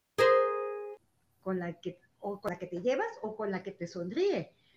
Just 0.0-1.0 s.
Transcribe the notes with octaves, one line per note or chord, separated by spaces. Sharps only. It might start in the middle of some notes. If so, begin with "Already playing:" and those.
G#4 A#4 C5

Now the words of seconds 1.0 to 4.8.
con la que, o con la que te llevas o con la que te sonríe.